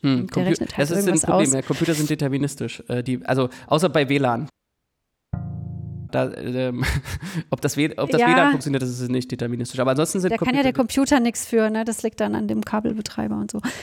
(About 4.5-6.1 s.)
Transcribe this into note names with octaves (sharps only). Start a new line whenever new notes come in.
F#2 A#2 D3 F3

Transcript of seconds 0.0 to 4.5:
Hm, der rechnet halt das ist ein Problem. Ja, Computer sind deterministisch. Äh, die, also außer bei WLAN.